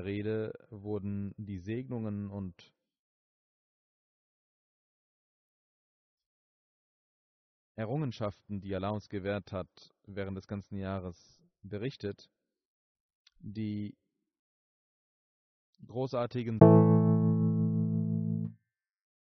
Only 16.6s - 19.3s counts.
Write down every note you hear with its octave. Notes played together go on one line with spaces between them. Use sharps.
A2 E3 A3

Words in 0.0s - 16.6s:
Rede wurden die Segnungen und Errungenschaften, die Allah uns gewährt hat, während des ganzen Jahres berichtet. Die großartigen